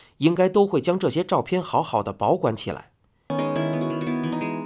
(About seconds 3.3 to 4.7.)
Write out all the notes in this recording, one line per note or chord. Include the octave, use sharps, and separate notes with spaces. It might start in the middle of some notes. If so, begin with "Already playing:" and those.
Already playing: D#3 B3 C#4
G#3 D#4
D#3 E4
B3
F#4
D#3
F#4
B3 E4
E3
D#4
G#3